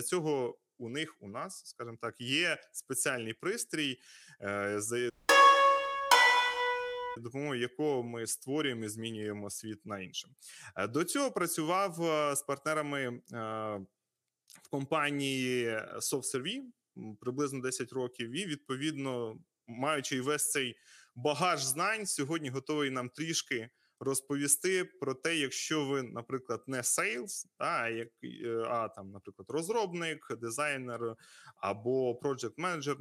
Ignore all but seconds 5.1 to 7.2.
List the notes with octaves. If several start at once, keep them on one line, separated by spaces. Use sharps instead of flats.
C#5
B4